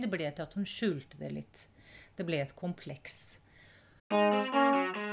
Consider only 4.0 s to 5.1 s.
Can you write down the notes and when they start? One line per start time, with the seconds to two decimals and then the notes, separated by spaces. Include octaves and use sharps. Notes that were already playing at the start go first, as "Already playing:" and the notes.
4.12 G#3 D#4
4.33 C4
4.54 A#3 C#4
4.74 F#3
4.95 G#3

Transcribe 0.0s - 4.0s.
Det ble til at hun skjulte det litt. Det ble et kompleks.